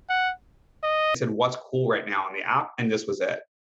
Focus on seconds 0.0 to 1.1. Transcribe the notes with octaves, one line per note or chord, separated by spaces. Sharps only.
F#5
D#5